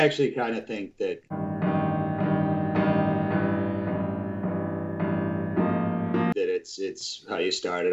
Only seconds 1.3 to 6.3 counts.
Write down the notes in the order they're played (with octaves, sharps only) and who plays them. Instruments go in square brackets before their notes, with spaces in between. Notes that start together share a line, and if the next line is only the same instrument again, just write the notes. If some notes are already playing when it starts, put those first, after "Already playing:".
Already playing: [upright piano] A1 G2 D#3
A1 G2 D#3
A1 G2 D#3
A1 G2 D#3
A1 G2 E3
A1 G2 E3
A1 G2 E3
A1 G2 E3
A1 G#2 F3 A#3
F3 A#3